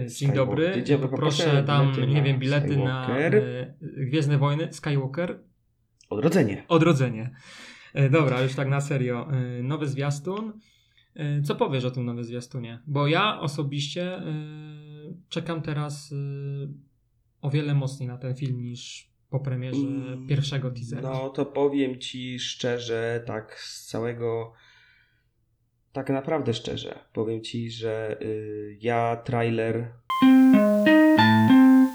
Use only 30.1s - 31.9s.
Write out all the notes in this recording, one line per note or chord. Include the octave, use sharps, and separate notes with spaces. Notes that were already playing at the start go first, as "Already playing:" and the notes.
Already playing: C6
C4
G#3
D#4
A2 A5
C4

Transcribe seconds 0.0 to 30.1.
dzień Skywalker. dobry, poproszę tam, nie wiem, bilety na e, Gwiezdne Wojny, Skywalker, Odrodzenie. odrodzenie. Dobra, już tak na serio. Nowy zwiastun. Co powiesz o tym nowym zwiastunie? Bo ja osobiście czekam teraz o wiele mocniej na ten film niż po premierze Mm, pierwszego teasera. No to powiem ci szczerze, tak z całego. Tak naprawdę szczerze. Powiem ci, że y, ja trailer